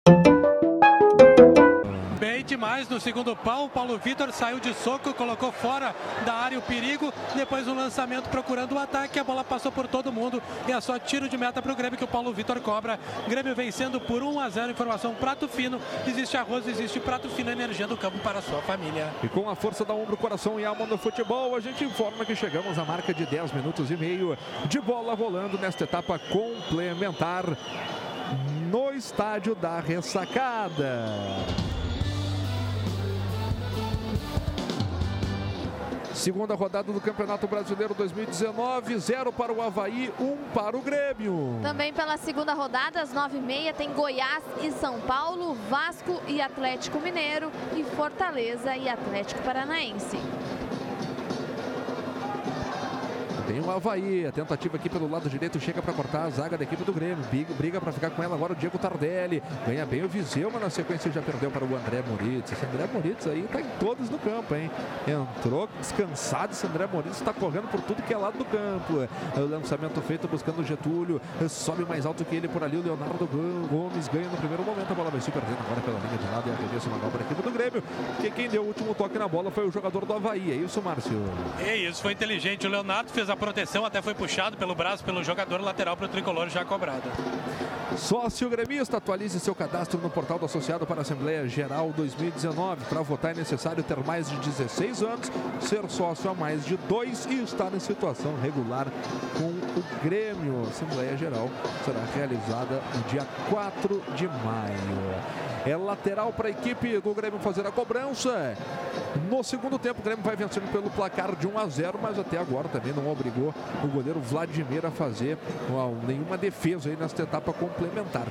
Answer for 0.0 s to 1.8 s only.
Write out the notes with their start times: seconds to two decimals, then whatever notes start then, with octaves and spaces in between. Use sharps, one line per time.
0.07 F3 A5
0.25 D4 B4
0.44 D5
0.62 E4
0.82 G#5
1.01 G#4
1.19 C4 C5
1.38 B3 E4
1.56 D4 B4